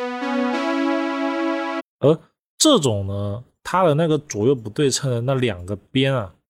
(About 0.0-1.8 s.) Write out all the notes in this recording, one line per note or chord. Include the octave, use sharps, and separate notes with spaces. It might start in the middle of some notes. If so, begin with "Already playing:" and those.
Already playing: B3
C#4
C#4 E4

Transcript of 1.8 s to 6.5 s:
而这种呢，它的那个左右不对称的那两个边啊，